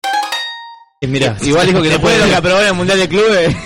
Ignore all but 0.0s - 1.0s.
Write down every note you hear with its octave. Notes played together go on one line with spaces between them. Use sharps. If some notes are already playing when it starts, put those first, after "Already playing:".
G5
G#5
D#6
A#5